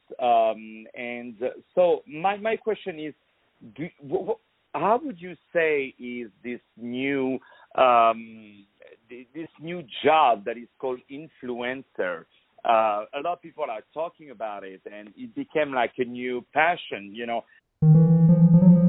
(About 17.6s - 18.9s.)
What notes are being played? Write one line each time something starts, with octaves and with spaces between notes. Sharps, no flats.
D#3
E3
F3
F3
F#3
F3